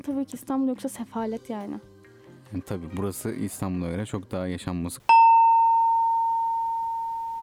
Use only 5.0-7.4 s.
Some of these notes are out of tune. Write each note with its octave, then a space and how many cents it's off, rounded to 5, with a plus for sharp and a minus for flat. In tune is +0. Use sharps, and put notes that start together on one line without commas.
A#5 -35